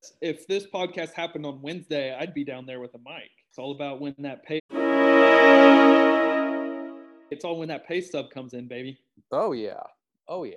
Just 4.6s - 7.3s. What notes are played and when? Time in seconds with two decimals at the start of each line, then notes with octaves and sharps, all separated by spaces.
4.75 C#4 E4 A#4 D#5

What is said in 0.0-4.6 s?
if this podcast happened on Wednesday, I'd be down there with a mic. It's all about when that pay.